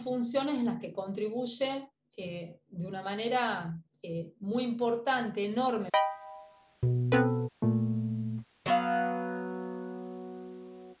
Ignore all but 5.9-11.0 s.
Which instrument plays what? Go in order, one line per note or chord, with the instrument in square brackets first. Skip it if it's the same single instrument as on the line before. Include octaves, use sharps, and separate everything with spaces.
[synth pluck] D#5 G5 B5
[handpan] B2
[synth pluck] B3 C4 B4 [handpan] A4
[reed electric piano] A#2 A3
[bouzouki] F#3 B3 F5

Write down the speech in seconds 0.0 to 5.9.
funciones en las que contribuye eh, de una manera eh, muy importante, enorme